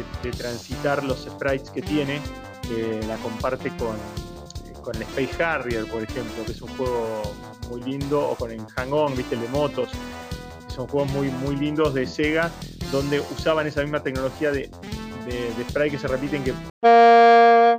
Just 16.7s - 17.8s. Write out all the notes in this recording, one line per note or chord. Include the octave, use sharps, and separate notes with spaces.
A#3